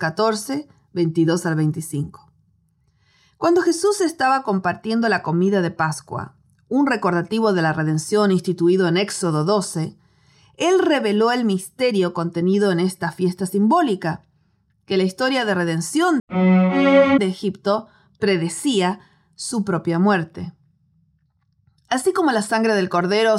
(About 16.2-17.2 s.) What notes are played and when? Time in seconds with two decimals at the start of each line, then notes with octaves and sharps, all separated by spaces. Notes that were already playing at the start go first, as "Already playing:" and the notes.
16.32 F#3
16.72 C#4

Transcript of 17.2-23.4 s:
de Egipto predecía su propia muerte. Así como la sangre del cordero